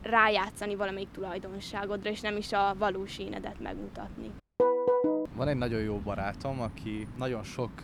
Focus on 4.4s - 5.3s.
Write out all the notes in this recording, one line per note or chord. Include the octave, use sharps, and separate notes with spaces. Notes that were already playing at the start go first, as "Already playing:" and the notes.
B4
B4
D#4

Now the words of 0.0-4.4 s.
rájátszani valamelyik tulajdonságodra, és nem is a valós énedet megmutatni.